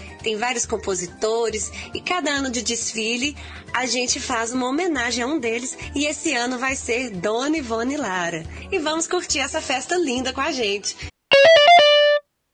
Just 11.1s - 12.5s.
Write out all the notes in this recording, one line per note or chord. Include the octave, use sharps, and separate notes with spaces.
C#5
E5
D5
F5
D5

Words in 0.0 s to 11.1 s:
tem vários compositores e cada ano de desfile a gente faz uma homenagem a um deles e esse ano vai ser Dona Ivone Lara. E vamos curtir essa festa linda com a gente.